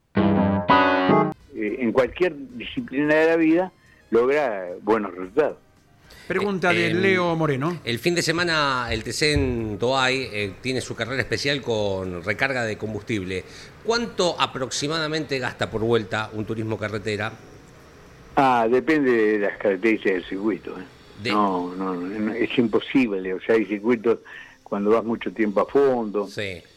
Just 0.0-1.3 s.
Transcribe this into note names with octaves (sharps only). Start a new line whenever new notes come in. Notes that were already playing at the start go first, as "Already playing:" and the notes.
C#2 G2 E3 D#4
F2
C#4 D4 F#4 B4 B5 C#6 D#6
D#3 F#3 G#3 A3 G#4